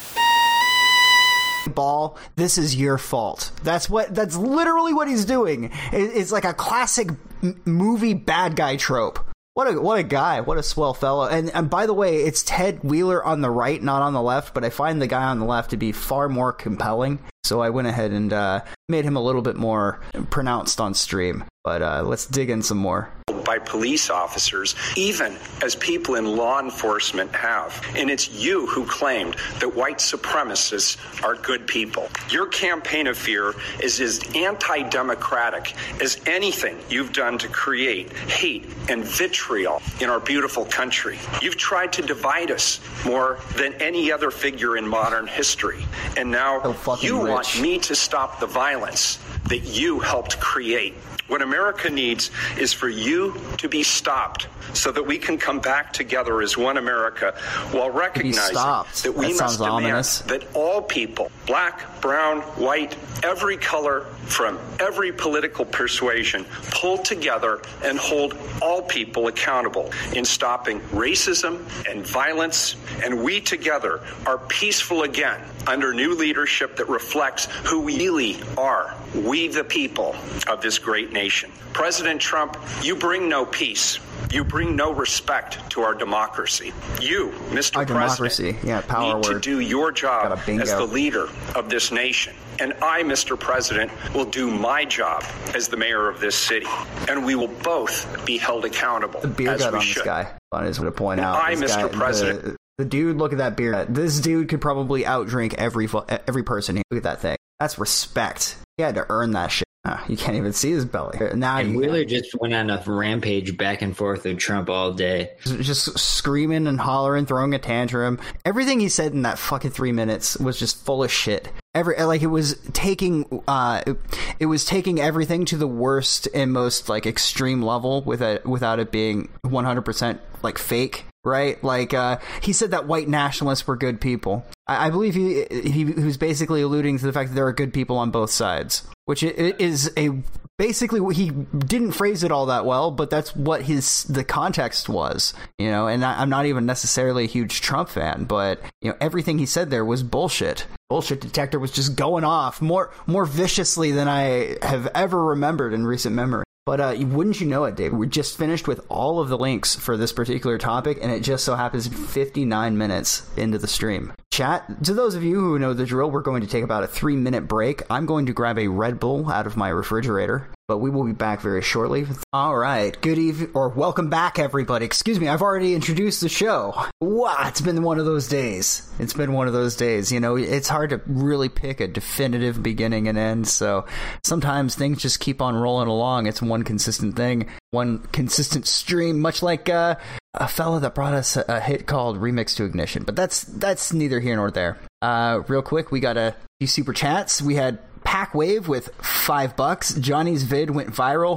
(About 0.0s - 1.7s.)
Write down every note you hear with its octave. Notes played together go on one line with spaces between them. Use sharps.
A#5
B5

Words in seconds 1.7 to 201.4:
ball. This is your fault. That's what. That's literally what he's doing. It, it's like a classic movie bad guy trope. What a what a guy! What a swell fellow! And and by the way, it's Ted Wheeler on the right, not on the left. But I find the guy on the left to be far more compelling. So I went ahead and uh, made him a little bit more pronounced on stream. But uh, let's dig in some more. By police officers, even as people in law enforcement have. And it's you who claimed that white supremacists are good people. Your campaign of fear is as anti democratic as anything you've done to create hate and vitriol in our beautiful country. You've tried to divide us more than any other figure in modern history. And now So you want me to stop the violence that you helped create. What America needs is for you to be stopped so that we can come back together as one America while recognizing that we That must demand ominous. that all people, black, brown, white, every color from every political persuasion, pull together and hold all people accountable in stopping racism and violence. And we together are peaceful again under new leadership that reflects who we really are. We, the people of this great nation. President Trump, you bring no peace. You bring no respect to our democracy. You, Mr. Our President, democracy. Yeah, power need to do your job Got a bingo. as the leader of this nation. And I, Mr. President, will do my job as the mayor of this city. And we will both be held accountable The beer gut on should. this guy. I just want to point out. I, Mr. guy- President. The, the dude, look at that beer. This dude could probably outdrink every every person. here. Look at that thing. That's respect. He had to earn that shit. You can't even see his belly. Now And Wheeler just went on a rampage back and forth with Trump all day. just screaming and hollering, throwing a tantrum. Everything he said in that fucking three minutes was just full of shit. Every like it was taking, uh, it, was taking everything to the worst and most like extreme level with it without it being one hundred percent like fake. Right, like uh, he said that white nationalists were good people. I, I believe he, he he was basically alluding to the fact that there are good people on both sides, which is a basically he didn't phrase it all that well but that's what his the context was you know? And I, i'm not even necessarily a huge trump fan but you know everything he said there was bullshit. Bullshit detector was just going off more more viciously than i have ever remembered in recent memory but uh, wouldn't you know it, Dave? We just finished with all of the links for this particular topic, and it just so happens 59 minutes into the stream. Chat, to those of you who know the drill, we're going to take about a three minute break. I'm going to grab a Red Bull out of my refrigerator, but we will be back very shortly. All right, good evening, or welcome back, everybody. Excuse me, I've already introduced the show. Wow, it's been one of those days. It's been one of those days. You know, it's hard to really pick a definitive beginning and end, so sometimes things just keep on rolling along. It's one consistent thing, one consistent stream, much like uh, a fella that brought us a, a hit called Remix to Ignition. But that's that's neither here nor there. Uh, real quick, we got a few super chats. We had Pack Wave with five bucks. Johnny's vid went viral.